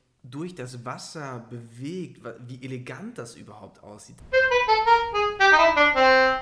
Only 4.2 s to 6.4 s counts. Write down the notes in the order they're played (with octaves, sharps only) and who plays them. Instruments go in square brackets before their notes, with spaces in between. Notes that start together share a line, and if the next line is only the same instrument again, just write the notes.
[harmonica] C5
B4
A4
A#4
G#4
G4
D#4
E4
D4
C4